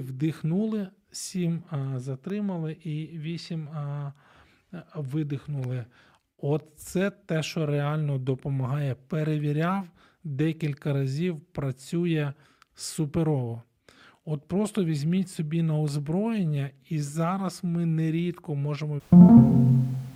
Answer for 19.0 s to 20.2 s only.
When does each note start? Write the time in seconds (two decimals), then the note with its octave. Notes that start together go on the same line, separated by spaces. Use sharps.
19.12 F3
19.21 A3
19.29 A#3
19.37 C3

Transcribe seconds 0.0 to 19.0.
вдихнули, сім затримали і вісім видихнули. От це те, що реально допомагає. Перевіряв декілька разів, працює суперово. От просто візьміть собі на озброєння, і зараз ми нерідко можемо